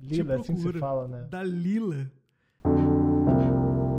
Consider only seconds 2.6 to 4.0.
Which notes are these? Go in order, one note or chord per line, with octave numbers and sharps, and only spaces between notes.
F2 D3 F#3
C2 C3 F3 A#3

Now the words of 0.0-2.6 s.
Lila, assim que se procuro. fala, né? Da Lila.